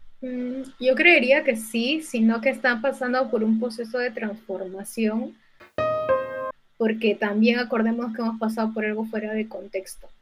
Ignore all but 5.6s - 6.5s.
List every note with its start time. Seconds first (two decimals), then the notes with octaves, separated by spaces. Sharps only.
5.78 D#5
6.09 C5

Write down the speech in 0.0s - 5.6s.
Mm, yo creería que sí, sino que están pasando por un proceso de transformación,